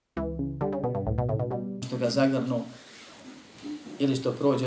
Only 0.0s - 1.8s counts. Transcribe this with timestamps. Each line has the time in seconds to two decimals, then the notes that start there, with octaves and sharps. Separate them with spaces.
0.16 C#2 E3
0.39 C#3
0.61 D3 G3
0.73 C#3
0.84 B2 B3
0.95 G2
1.06 C#2 A2
1.18 B2
1.29 A2 C#3
1.39 B2
1.51 B2 G3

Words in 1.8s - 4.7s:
što ga zagrnu ili što prođe